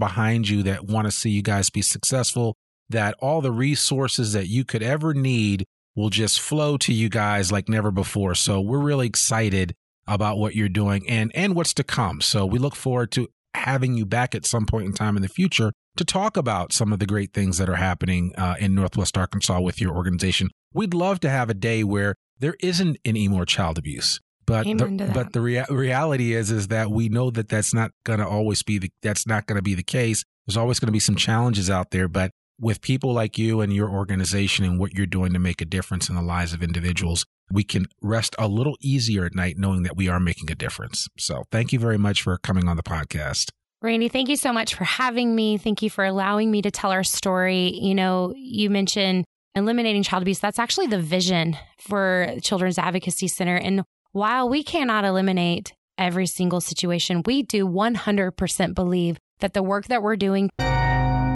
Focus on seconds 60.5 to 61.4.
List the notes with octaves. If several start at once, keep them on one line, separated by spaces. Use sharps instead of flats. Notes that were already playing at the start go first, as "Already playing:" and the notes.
G#1 C3 F#5 A#5 A#6 D7